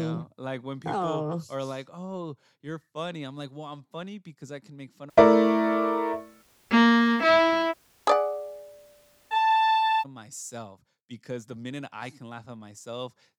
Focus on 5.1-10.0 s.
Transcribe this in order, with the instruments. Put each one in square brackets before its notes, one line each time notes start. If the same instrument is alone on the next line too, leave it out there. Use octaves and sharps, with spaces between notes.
[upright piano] A3 E4 A#4 D5
[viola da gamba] A#3
E4
[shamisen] G#4 D5 F#5
[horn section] A5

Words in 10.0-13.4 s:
of myself. Because the minute I can laugh at myself